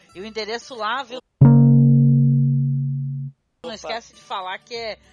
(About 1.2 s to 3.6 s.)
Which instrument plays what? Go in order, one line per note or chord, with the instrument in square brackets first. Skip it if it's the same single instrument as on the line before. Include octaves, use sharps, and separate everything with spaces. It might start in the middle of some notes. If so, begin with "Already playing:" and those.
[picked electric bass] C#3 A#3